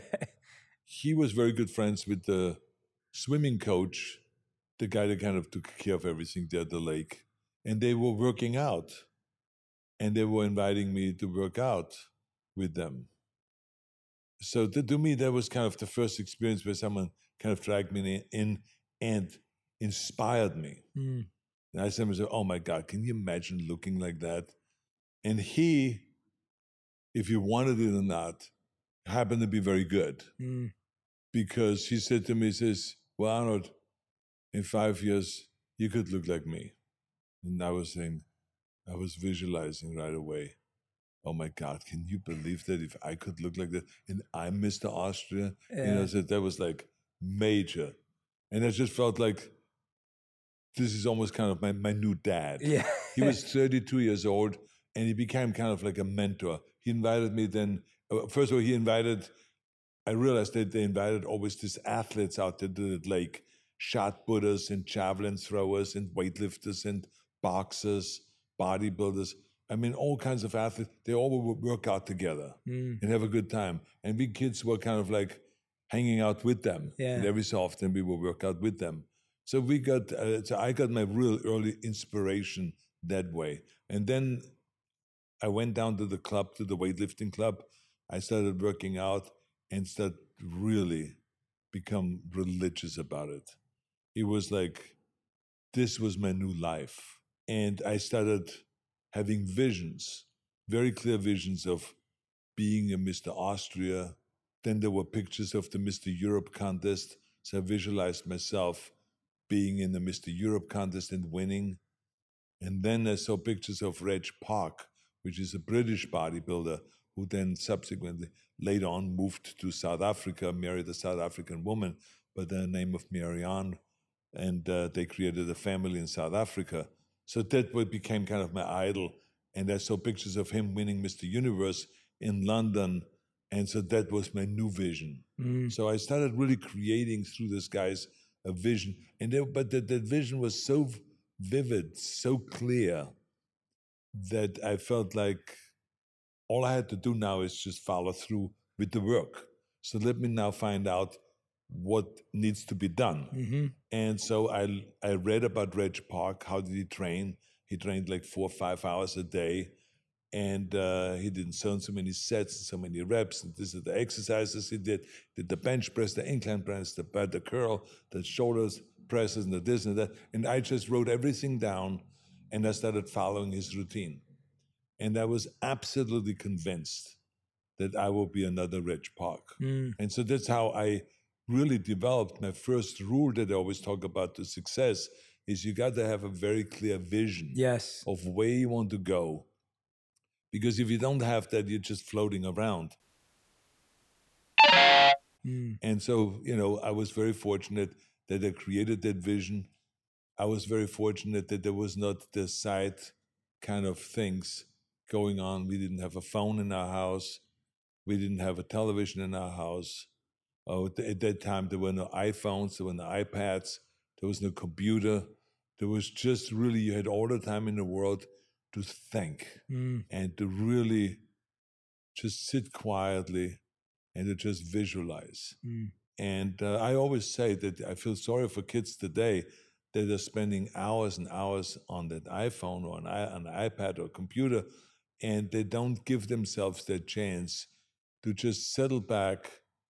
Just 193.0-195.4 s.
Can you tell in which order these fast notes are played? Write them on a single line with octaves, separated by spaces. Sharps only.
A5 D5 A#5 C#5 F5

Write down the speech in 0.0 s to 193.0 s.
he was very good friends with the swimming coach, the guy that kind of took care of everything there at the lake. And they were working out. And they were inviting me to work out with them. So to, to me, that was kind of the first experience where someone kind of dragged me in and inspired me. Mm. And I said oh my God, can you imagine looking like that? And he, if you wanted it or not, happened to be very good. Mm. Because he said to me, he says, well, Arnold, in five years, you could look like me. And I was saying, I was visualizing right away. Oh my God, can you believe that if I could look like that and I'm Mr. Austria? Yeah. You know, so that was like major. And I just felt like this is almost kind of my, my new dad. Yeah. he was 32 years old and he became kind of like a mentor. He invited me then, uh, first of all, he invited, I realized that they invited always these athletes out to the like shot putters and javelin throwers and weightlifters and boxers, bodybuilders. I mean, all kinds of athletes. They all would work out together mm. and have a good time. And we kids were kind of like hanging out with them. Yeah. And every so often we would work out with them. So we got, uh, so I got my real early inspiration that way. And then I went down to the club, to the weightlifting club. I started working out and started really become religious about it. It was like, this was my new life. And I started having visions, very clear visions of being a Mr. Austria. Then there were pictures of the Mr. Europe contest. So I visualized myself being in the Mr. Europe contest and winning. And then I saw pictures of Reg Park, which is a British bodybuilder who then subsequently later on moved to South Africa, married a South African woman by the name of Marianne, and uh, they created a family in South Africa. So that became kind of my idol. And I saw pictures of him winning Mr. Universe in London. And so that was my new vision. Mm. So I started really creating through this guy's a vision. And there, but that, that vision was so vivid, so clear that I felt like all I had to do now is just follow through with the work. So let me now find out what needs to be done. Mm-hmm. And so I I read about Reg Park. How did he train? He trained like four or five hours a day and uh, he did so and so many sets and so many reps and this is the exercises he did did the bench press the incline press the the curl the shoulders presses and the this and that and i just wrote everything down and i started following his routine and i was absolutely convinced that I will be another Reg Park. Hmm. And so that's how I really developed my first rule that I always talk about to success is you got to have a very clear vision Yes. of where you want to go. Because if you don't have that, you're just floating around.